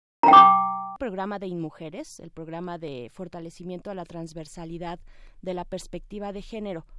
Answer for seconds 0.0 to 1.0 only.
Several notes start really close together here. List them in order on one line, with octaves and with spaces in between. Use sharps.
A#5 G5 D6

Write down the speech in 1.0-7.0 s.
programa de Inmujeres, el programa de fortalecimiento a la transversalidad de la perspectiva de género.